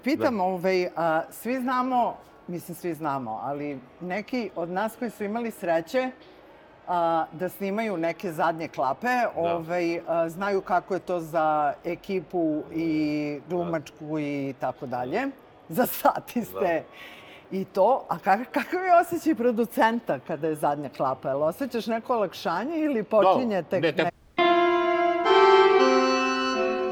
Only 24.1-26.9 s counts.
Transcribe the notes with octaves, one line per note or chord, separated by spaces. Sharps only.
E4 F4 F5
F#4 G4 A4 G5 C6
C4 E6 F#6
A3 F#4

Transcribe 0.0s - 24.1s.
pitam, ovaj, a, svi znamo, mislim svi znamo, ali neki od nas koji su imali sreće a, da snimaju neke zadnje klape, ovaj, a, znaju kako je to za ekipu i glumačku i tako dalje. Za statiste. I to, a kak, kakav je osjećaj producenta kada je zadnja klapa? Jel osjećaš neko olakšanje ili počinje tek ne, tek neka